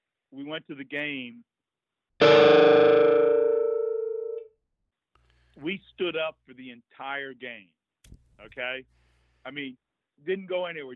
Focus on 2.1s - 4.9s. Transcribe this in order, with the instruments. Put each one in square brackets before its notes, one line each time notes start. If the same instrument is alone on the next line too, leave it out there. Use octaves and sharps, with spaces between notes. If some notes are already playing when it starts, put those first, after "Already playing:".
[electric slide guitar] A4 A#4 D5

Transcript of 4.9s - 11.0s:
We stood up for the entire game. Okay, I mean, didn't go anywhere.